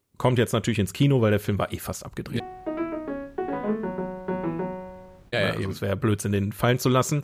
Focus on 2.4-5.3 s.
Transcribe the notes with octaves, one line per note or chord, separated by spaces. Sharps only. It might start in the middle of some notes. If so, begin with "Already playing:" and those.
Already playing: F#4
D#4
E4
D#4
C#4
F#4
C#4
B3
G#3
A3
F#3
F#3
F#3
E3
F#3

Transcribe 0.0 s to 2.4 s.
Kommt jetzt natürlich ins Kino, weil der Film war eh fast abgedreht.